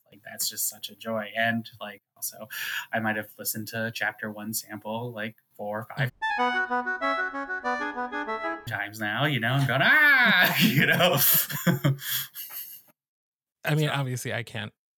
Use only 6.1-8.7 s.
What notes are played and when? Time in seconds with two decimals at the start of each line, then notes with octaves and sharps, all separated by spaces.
6.22 A5
6.30 G#5
6.38 B3 F#5
6.54 F#4
6.70 B3
6.86 F#4
7.01 C#4 E5
7.18 F#4
7.33 C#4
7.48 F#4
7.64 B3 D5
7.80 D4 G#4
7.95 B3
8.12 D4 G#4
8.27 A3 E5
8.43 E4 G#4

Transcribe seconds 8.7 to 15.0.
times now, you know, and gone, ah, you know. I mean, obviously I can't